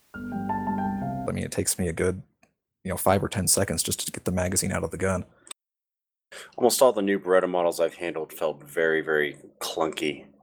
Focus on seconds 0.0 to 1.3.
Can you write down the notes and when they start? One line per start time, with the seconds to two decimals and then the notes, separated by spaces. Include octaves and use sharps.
0.14 G1 F6
0.32 G2 G3 G5
0.49 G1 A5
0.67 G2 G3 A5
0.78 G5
0.84 C2 A5
1.01 C3 G3 F5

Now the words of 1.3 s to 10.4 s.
I mean, it takes me a good, you know, five or ten seconds just to get the magazine out of the gun. Almost all the new Beretta models I've handled felt very, very clunky,